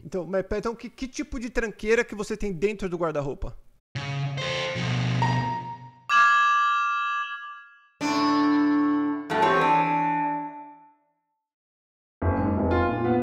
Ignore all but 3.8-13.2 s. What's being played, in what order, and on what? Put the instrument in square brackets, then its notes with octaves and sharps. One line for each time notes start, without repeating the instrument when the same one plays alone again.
[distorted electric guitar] C#3
A4 C5
B2 F3
[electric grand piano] A#5
[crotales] D6 F6 G#6 E7 F#7
[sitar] A2 D3 D4
[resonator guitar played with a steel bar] G2 B2 A3
[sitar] E3 [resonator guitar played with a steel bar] C4 G4 C#5
[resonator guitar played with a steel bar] D4
[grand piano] F#1
G#2
F1
F4
A#2
B3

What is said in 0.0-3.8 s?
Então, mas, então que, que tipo de tranqueira que você tem dentro do guarda-roupa?